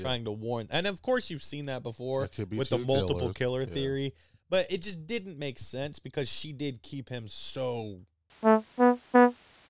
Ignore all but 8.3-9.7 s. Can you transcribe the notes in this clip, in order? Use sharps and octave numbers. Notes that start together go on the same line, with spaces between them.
A3
B3
B3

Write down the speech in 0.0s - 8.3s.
trying to warn and of course you've seen that before be with the multiple killers. killer Yeah. theory but it just didn't make sense because she did keep him so